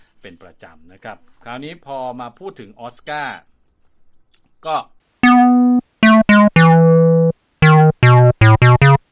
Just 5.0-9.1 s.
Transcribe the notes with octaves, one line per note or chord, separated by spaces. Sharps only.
B3
A3
G#3
E3
D#3
B2
A2
B2
C#3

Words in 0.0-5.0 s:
เป็นประจำนะครับ คราวนี้พอมาพูดถึงออสการ์ก็